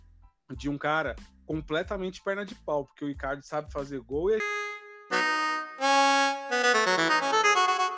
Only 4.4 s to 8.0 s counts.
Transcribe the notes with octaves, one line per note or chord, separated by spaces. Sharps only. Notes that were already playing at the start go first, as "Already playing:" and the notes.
Already playing: G#4
F#3 B3 D#4
C#4
B3
B3
A3
F#3
E3
D#4
C#4
A4
G#4
F#4
F#4
F#4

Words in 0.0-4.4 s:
de um cara completamente perna de pau, porque o Icardi sabe fazer gol e a